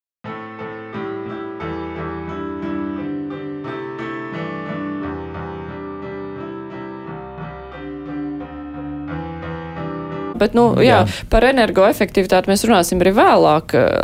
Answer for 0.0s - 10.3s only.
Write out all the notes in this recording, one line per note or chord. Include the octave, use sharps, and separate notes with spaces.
A2 A3 C4 A4
A2 A3 C4 A4
A2 G3 E4 G4
A2 G3 E4 G4
E2 E3 G3 E4 A4
E2 E3 G3 E4 A4
G2 G3 E4
G2 G3 E4
D3 C4 G4
D3 C4 G4
C3 A3 E4 G4
C3 A3 E4 G4
G2 E3 A3 D4
G2 E3 A3 D4
E2 C3 G3
E2 C3 G3
C3 G3 D4
C3 G3 D4
C3 G3 E4
C3 G3 E4
C2 C3 G3
C2 C3 G3
D3 C4 G4
D3 C4 G4
D2 D3 C4
D2 D3 C4
E2 E3 C4
E2 E3 C4
C3 E3 G3 D4
C3 E3 G3 D4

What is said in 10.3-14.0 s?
bet, nu, jā, jā par energoefektivitāti mēs runāsim arī vēlāk,